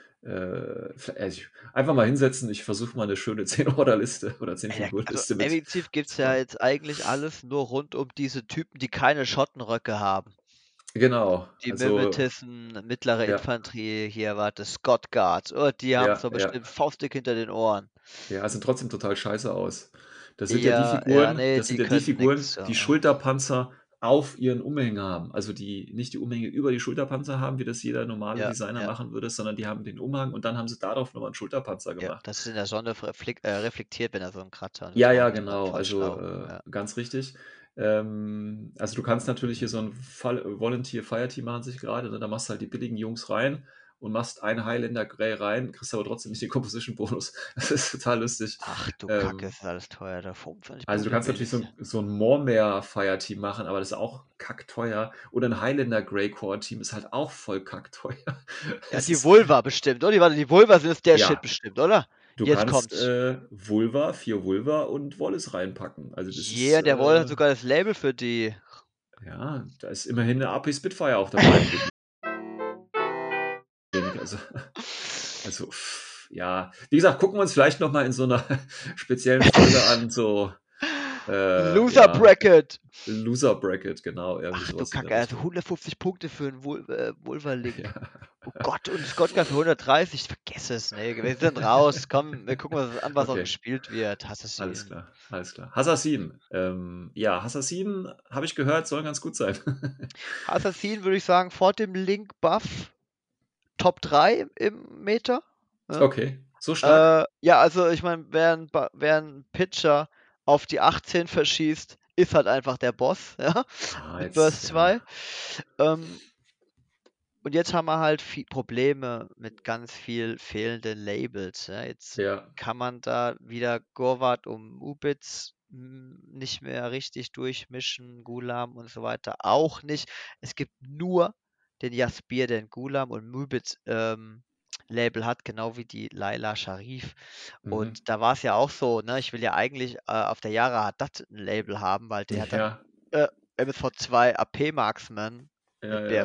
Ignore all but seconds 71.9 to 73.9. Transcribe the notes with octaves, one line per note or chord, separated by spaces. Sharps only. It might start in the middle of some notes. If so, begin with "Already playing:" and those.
A2 F#3 C5 E5
A4 C5
C3 E3 F#4 A4
G4 B4